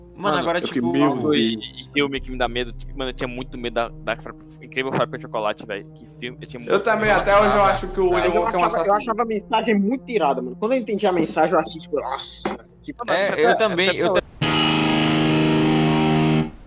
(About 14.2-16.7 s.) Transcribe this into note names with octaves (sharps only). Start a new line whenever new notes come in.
D#2 G#4